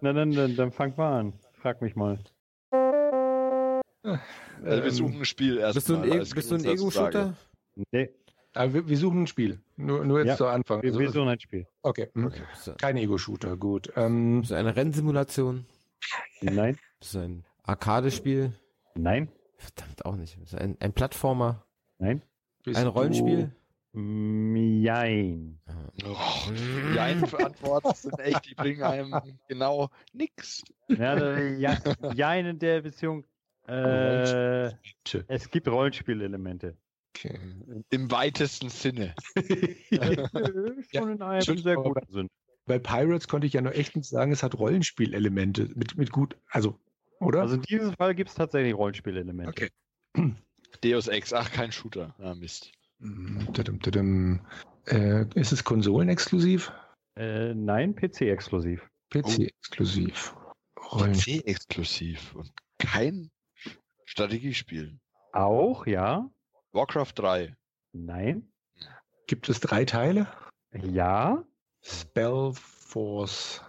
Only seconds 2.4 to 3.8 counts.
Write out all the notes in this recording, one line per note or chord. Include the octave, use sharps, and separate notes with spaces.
C4
D4
C4
C4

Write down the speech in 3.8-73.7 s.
Also wir suchen ein Spiel erst Bist du ein, mal e bist du ein. Ego-Shooter? Nee, Aber wir, wir suchen ein Spiel. Nur, nur jetzt Ja. zu Anfang. wir, Also, wir suchen ein Spiel. okay. hm. Du, Kein Ego-Shooter, gut. Ähm, bist du eine Rennsimulation? Nein, Bist du ein Arcade-Spiel? nein, Verdammt auch nicht. Bist du ein, ein Plattformer? nein. bist Ein Rollenspiel? Jein. Oh, die Antworten sind echt, die bringen einem genau nix. Ja, ja, jein in der Beziehung. Äh, es gibt Rollenspielelemente. Okay. Im weitesten Sinne. Schon in einem Schön, sehr guten Sinn. Bei Pirates konnte ich ja nur echt nicht sagen, es hat Rollenspielelemente. Mit, mit gut, also, oder? Also in diesem Fall gibt es tatsächlich Rollenspielelemente. okay. Deus Ex, ach, kein Shooter. Ah, Mist. Mm. Äh, ist es konsolenexklusiv? Äh, nein, PC-exklusiv. PC-exklusiv. Rollen PC-exklusiv und kein Strategiespiel. Auch, ja. Warcraft 3. Nein. Gibt es drei Teile? Ja. Spellforce.